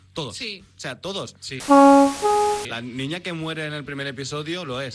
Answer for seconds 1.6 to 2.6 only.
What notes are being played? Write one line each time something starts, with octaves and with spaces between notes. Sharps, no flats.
C#4
G#4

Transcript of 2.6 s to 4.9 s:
La niña que muere en el primer episodio lo es.